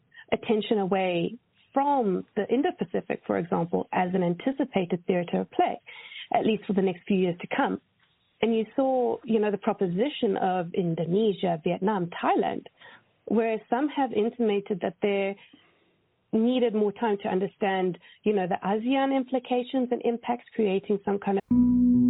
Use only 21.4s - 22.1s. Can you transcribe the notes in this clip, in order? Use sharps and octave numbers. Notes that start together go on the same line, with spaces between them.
B1 B3
B2